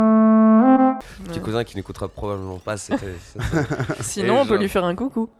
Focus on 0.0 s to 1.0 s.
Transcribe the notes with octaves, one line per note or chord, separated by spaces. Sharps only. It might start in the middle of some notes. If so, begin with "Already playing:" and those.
Already playing: A3
C4
C4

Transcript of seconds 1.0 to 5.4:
Petit cousin qui n'écoutera probablement pas, c'était. c'était- Sinon, Et on peut lui faire un coucou.